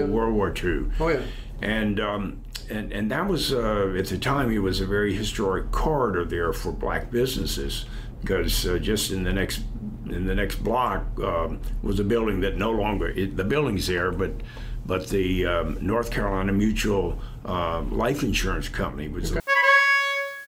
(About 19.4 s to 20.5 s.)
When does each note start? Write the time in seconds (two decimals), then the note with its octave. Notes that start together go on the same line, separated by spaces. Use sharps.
19.48 C#5
19.56 B5
19.63 C#5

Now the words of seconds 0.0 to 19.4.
World War II. Oh, yeah. And um, and and that was uh, at the time it was a very historic corridor there for black businesses because uh, just in the next in the next block um, was a building that no longer it, the building's there but but the um, North Carolina Mutual uh, Life Insurance Company was okay.